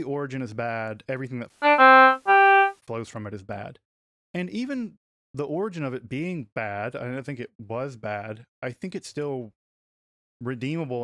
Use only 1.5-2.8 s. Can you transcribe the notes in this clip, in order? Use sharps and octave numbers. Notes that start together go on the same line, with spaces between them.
D4
C4
G4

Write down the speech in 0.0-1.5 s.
origin is bad, everything that